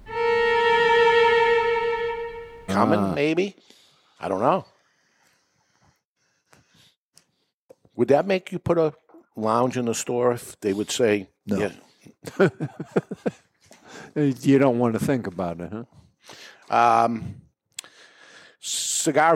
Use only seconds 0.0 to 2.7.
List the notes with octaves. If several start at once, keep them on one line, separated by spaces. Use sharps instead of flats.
A4 A#4